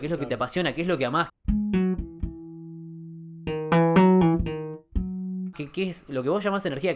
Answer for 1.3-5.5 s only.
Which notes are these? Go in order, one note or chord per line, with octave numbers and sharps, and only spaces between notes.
G#3
F#3
E3
E3
D#3
E3
F#3
E3
E3
D#3
F#3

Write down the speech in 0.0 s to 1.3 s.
¿Qué es lo que te apasiona? ¿Qué es lo que amás?